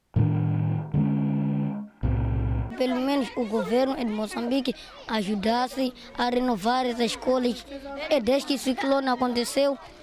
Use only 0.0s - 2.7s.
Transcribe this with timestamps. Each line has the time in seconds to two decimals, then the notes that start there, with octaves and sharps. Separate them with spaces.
0.16 A2 D#3 G3 D4
0.94 D3 G3 G#3 C#4
2.03 B1 A2 C3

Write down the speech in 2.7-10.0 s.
Pelo menos o governo de Moçambique ajudasse a renovar essas escolas. E desde que o ciclone aconteceu,